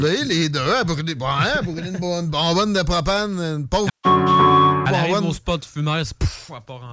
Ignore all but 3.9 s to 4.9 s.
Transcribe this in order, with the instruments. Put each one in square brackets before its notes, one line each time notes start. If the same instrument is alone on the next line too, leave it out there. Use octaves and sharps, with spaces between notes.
[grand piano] F#2 D3 F#3 [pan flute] C#6
[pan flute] C#6
[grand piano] F#2 D3 F#3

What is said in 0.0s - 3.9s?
Les, les deux, elle a brûlé, bon, hein, une, bonne- bonbonne de propane, une pauvre